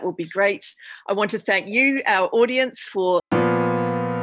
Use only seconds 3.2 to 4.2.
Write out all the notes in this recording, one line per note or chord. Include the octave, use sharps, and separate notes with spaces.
A#2 F3 B3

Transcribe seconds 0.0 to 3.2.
will be great. I want to thank you, our audience, for